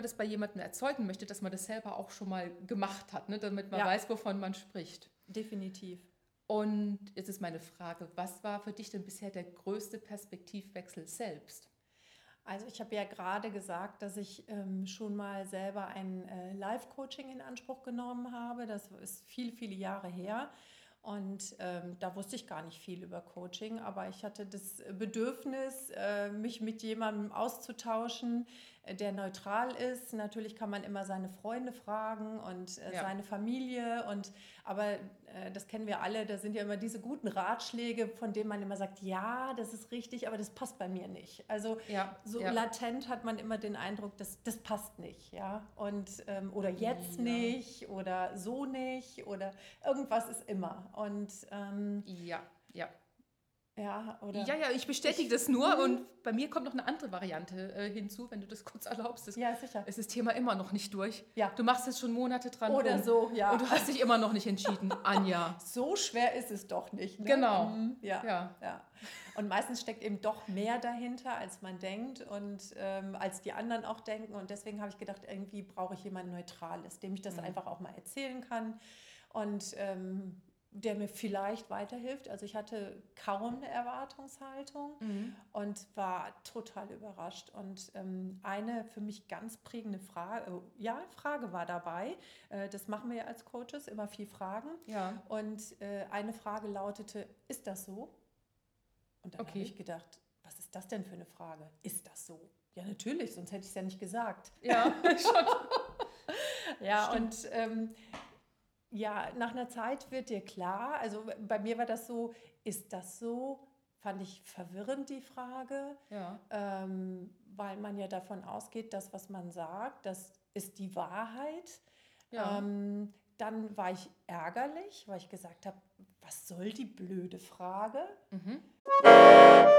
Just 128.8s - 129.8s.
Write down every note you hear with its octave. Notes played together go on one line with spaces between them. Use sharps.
C#5
C#3 E3 G3 A#3 C#5
D5
C#5
D5